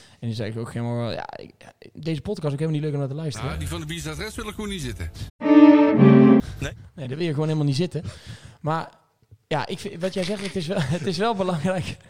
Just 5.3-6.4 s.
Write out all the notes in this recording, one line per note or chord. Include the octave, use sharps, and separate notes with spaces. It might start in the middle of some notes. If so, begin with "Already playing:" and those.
D4 D#4 A4
C#3 G3 A3 C4 G4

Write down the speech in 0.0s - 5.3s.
En die zeg ik ook helemaal... Ja, deze podcast is ook helemaal niet leuk om naar te luisteren. Nou, die van de bierstadres wil ik gewoon niet zitten.